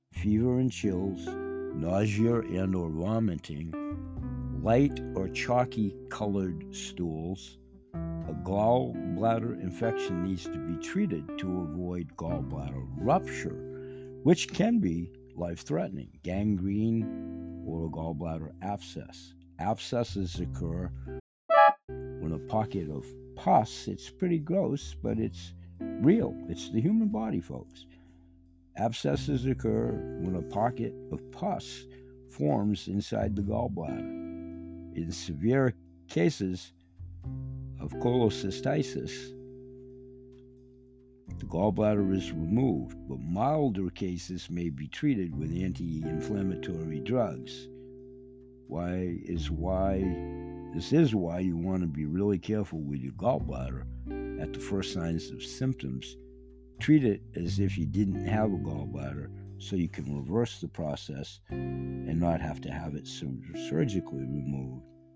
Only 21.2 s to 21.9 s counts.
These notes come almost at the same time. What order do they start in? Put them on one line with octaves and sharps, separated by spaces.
E5 D5 G#5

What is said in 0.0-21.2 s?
fever and chills, nausea and or vomiting, light or chalky colored stools. A gallbladder infection needs to be treated to avoid gallbladder rupture, which can be life threatening, gangrene, or gallbladder abscess. Abscesses occur